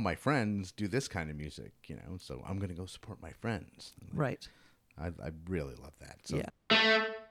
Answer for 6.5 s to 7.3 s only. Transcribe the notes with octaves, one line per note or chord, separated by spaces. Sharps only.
A3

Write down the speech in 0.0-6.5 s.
my friends do this kind of music, you know, so I'm going to go support my friends. right. I, I really love that. So Yeah.